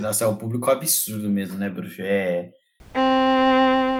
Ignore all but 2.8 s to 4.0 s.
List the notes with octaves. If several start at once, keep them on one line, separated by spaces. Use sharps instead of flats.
C4